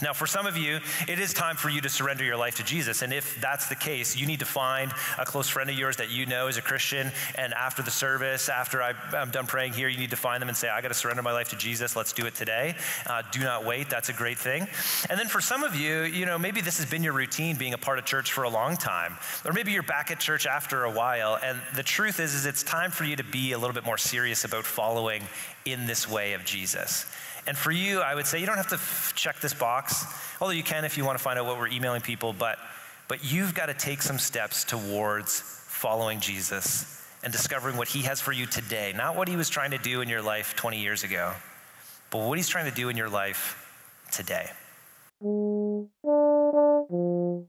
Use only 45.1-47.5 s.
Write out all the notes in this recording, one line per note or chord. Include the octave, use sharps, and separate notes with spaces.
G#3
D4
D4
F3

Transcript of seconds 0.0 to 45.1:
Now, for some of you, it is time for you to surrender your life to Jesus. And if that's the case, you need to find a close friend of yours that you know is a Christian. And after the service, after I'm done praying here, you need to find them and say, I got to surrender my life to Jesus. Let's do it today. Uh, do not wait. That's a great thing. And then for some of you, you know, maybe this has been your routine being a part of church for a long time. Or maybe you're back at church after a while. And the truth is, is it's time for you to be a little bit more serious about following in this way of Jesus. And for you, I would say you don't have to check this box, although you can if you want to find out what we're emailing people, but, but you've got to take some steps towards following Jesus and discovering what he has for you today, not what he was trying to do in your life 20 years ago, but what he's trying to do in your life today.